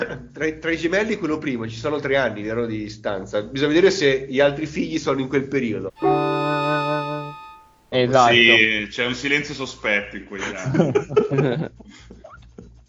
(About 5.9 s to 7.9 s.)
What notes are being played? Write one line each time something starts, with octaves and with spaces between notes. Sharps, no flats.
D3 E4 G4 F#5 A5 D#6